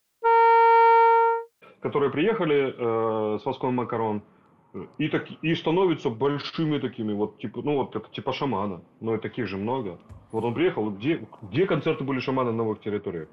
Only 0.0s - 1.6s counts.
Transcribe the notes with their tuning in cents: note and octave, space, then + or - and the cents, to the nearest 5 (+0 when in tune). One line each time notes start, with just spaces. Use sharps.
A#4 -25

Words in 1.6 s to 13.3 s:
которые приехали э, с Воском Макарон, и, так, и становятся большими такими, вот типа, ну вот это типа шамана, но и таких же много. Вот он приехал, где, где концерты были шамана на новых территориях?